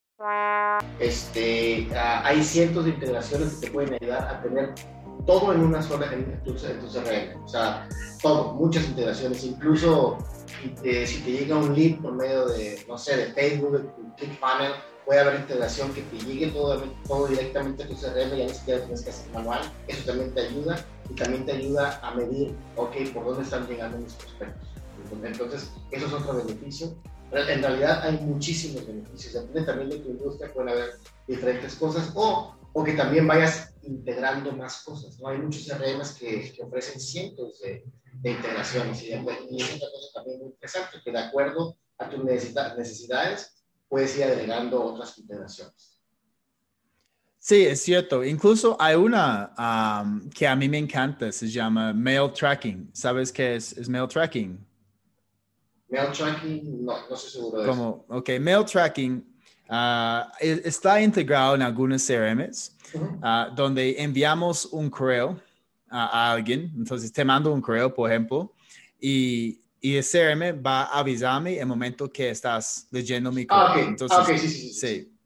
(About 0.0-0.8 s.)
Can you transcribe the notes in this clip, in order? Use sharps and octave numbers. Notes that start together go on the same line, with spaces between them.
G#3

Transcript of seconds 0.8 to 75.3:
Este, uh, hay cientos de integraciones que te pueden ayudar a tener todo en una sola, en tu, en tu CRM, o sea, todo, muchas integraciones, incluso y si te llega un lead por medio de, no sé, de Facebook, de ClickFunnels, puede haber integración que te llegue todo, todo directamente a tu CRM, ya ni siquiera tienes que hacer manual, eso también te ayuda y también te ayuda a medir, ok, por dónde están llegando mis prospectos. Entonces, eso es otro beneficio. En realidad hay muchísimos beneficios, depende también de tu industria, pueden haber diferentes cosas o, o que también vayas integrando más cosas. ¿no? Hay muchos CRMs que, que ofrecen cientos de, de integraciones y, y es otra cosa también muy interesante, que de acuerdo a tus necesidades puedes ir agregando otras integraciones. Sí, es cierto. Incluso hay una um, que a mí me encanta, se llama Mail Tracking. ¿Sabes qué es, es Mail Tracking? Mail Tracking, no, no estoy seguro de Como, eso. Ok, Mail Tracking uh, está integrado en algunos CRMs uh, donde enviamos un correo a, alguien. Entonces, te mando un correo, por ejemplo, y y el CRM va a avisarme el momento que estás leyendo mi correo. Ah, Entonces, ah, sí, sí, sí, sí.